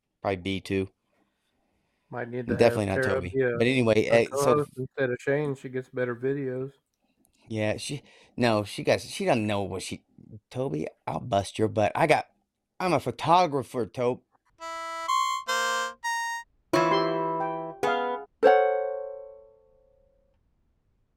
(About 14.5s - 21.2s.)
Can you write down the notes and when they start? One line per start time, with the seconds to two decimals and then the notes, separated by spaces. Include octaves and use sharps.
14.61 E4
15.08 C6 C#6
15.48 A#3 C5
16.05 A#5
16.73 E3 E4 F4 C#5
16.91 G4 C6
17.40 G5
17.83 B3 G#4 F5
18.43 A4 C5 C#5 F#5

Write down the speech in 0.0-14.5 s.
Probably B two. Might need to definitely not Toby. But anyway, uh, so instead of Shane, she gets better videos. Yeah, she no, she got she doesn't know what she. Toby, I'll bust your butt. I got. I'm a photographer, Toby.